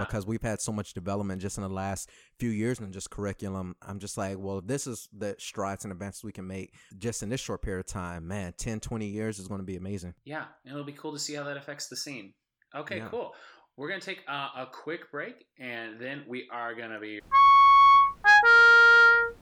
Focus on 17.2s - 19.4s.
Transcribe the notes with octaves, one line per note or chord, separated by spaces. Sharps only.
C#6
G#5
A#4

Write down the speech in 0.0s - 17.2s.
because we've had so much development just in the last few years and just curriculum. I'm just like, well, this is the strides and advances we can make just in this short period of time, man, 10, 20 years is going to be amazing. Yeah. And it'll be cool to see how that affects the scene. Okay, yeah. cool. We're going to take a, a quick break and then we are going to be